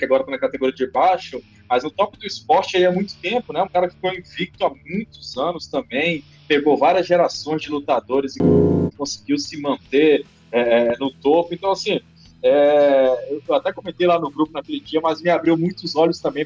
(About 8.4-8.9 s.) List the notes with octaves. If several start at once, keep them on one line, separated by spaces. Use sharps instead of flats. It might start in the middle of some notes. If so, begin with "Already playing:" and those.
Already playing: F#2 D3 F3 B3 D4 F4 G#4